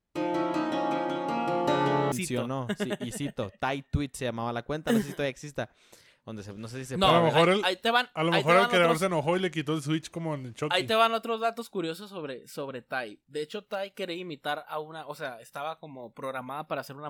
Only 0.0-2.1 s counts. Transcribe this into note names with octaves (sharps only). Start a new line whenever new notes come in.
F3 D#4
C#4 E4
A#3 D#4
F3 C#4
F3 C#4
C#4
A#3
F3
C#3 D4
A3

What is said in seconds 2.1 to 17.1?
funcionó. Sí, y cito, Tai Tweet se llamaba la cuenta, no sé si todavía exista. Donde se- no sé si se No, A lo mejor ahí, el- ahí te van. A lo ahí te mejor el van creador otros- se enojó y le quitó el Switch como en Chucky. Ahí te van otros datos curiosos sobre, sobre Tai. De hecho, Tai quería imitar a una, o sea, estaba como programada para ser una